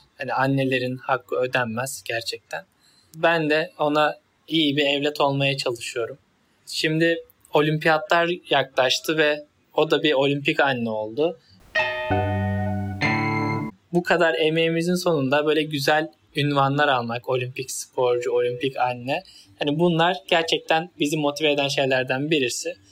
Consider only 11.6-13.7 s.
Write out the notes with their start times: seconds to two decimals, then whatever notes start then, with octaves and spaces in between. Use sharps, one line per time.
11.76 D#5 A5
12.10 G2 F#5
13.02 A2 D3 C7